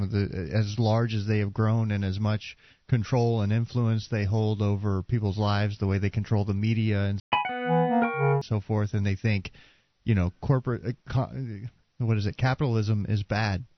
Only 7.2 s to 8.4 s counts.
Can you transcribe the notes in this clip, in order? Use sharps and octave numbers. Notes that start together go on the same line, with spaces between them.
G#5 B5
B3 F#5
E3
A#3
A#4 G5 C#6
C#3